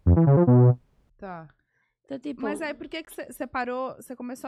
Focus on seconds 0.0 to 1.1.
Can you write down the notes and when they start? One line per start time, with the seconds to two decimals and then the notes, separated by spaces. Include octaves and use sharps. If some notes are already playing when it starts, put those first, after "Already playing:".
0.06 F2
0.16 E3
0.27 C#3
0.37 F3
0.47 B2